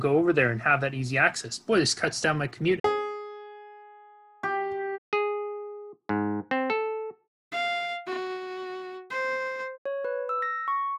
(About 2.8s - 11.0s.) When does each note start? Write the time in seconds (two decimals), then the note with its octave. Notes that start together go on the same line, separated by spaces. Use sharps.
2.84 G#4
4.43 G4
5.13 G#4
6.09 G#2
6.51 C4
6.70 A4
7.52 F5
8.07 F#4
9.10 C5
9.85 C#5
10.04 B4
10.29 E6
10.42 A#6
10.68 C#6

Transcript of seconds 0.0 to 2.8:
go over there and have that easy access. Boy, this cuts down my commute